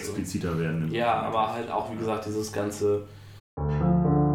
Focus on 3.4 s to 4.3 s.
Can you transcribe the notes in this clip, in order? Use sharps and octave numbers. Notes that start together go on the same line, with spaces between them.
D2
F3
D3